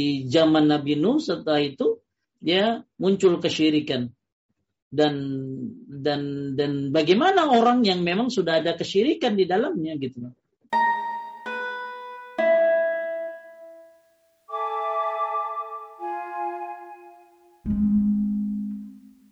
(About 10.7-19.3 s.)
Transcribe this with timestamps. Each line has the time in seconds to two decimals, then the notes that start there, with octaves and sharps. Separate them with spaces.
10.73 A#5
11.46 B4
12.38 E4
14.49 A4 E5 G#5 D6
15.99 F4 F5 G#5
17.66 G#3 C4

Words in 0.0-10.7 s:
zaman Nabi Nuh setelah itu ya muncul kesyirikan dan dan dan bagaimana orang yang memang sudah ada kesyirikan di dalamnya gitu